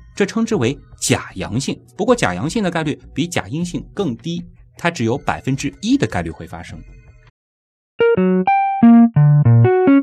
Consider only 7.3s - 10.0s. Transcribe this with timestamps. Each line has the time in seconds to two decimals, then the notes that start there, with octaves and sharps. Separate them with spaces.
8.00 A#4
8.17 F#3
8.47 G5
8.83 A#3
9.16 D3
9.45 A#2
9.65 F#4
9.87 C#4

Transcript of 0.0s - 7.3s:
这称之为假阳性。不过假阳性的概率比假阴性更低，它只有百分之一的概率会发生。